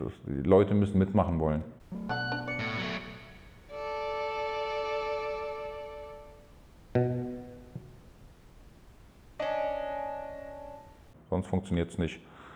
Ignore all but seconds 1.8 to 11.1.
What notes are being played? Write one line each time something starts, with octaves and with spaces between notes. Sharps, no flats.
F#3 A3
B2 D3 D4 F#5 F#6
D4
D5 C#7
A2
F#3 A3
A4 D5
B2
C#4 D4 D#5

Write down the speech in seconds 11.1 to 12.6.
sonst funktioniert es nicht.